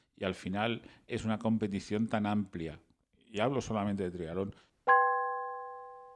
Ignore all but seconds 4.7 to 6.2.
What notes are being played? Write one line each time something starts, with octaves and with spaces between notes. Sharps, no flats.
B4 G5 C6 G#6